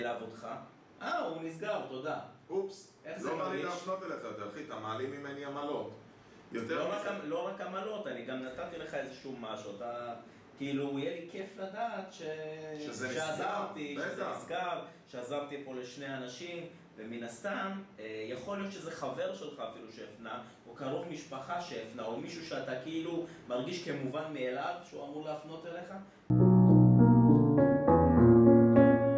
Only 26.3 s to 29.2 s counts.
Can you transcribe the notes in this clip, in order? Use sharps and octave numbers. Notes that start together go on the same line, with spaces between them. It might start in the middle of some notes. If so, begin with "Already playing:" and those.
Already playing: B1
F#3
B1
A#3
D3
C#4
E2
A#2
C#4
C#4